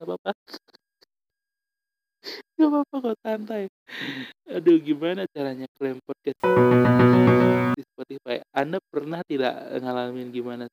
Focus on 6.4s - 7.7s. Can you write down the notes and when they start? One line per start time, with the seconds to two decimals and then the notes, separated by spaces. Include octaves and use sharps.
6.43 F#3 B4
6.56 B2
6.71 B2
6.85 B2
6.99 B2
7.13 F#3
7.27 B2
7.40 F#3